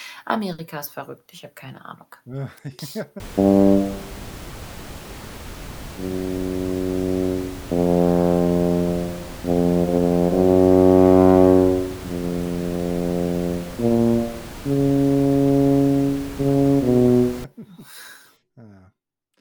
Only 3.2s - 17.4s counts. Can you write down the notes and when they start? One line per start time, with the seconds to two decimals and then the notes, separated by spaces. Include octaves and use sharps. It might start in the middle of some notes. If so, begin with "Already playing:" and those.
3.38 G2
5.98 F#2
7.71 F2
9.45 F2
9.88 F2
10.32 F#2
12.05 F2
13.79 A#2
14.66 C#3
16.39 C#3
16.83 B2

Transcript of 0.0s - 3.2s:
Amerika ist verrückt, ich habe keine Ahnung.